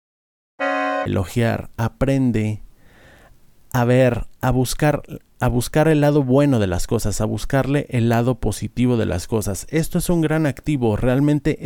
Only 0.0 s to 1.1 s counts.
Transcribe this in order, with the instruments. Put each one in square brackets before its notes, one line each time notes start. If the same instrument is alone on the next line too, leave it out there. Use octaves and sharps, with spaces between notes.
[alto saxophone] C#4 [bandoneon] C5 D#5 F#5